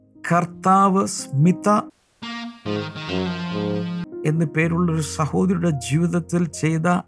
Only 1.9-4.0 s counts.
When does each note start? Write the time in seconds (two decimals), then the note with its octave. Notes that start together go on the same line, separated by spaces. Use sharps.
2.23 A#3
2.66 G#2 F3
2.76 D#3
2.96 D#3
3.09 F#2 F3
3.18 F#3
3.26 F3
3.53 G#2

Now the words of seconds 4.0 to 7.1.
എന്നു പേരുള്ളൊരു സഹോദരിയുടെ ജീവിതത്തിൽ ചെയ്ത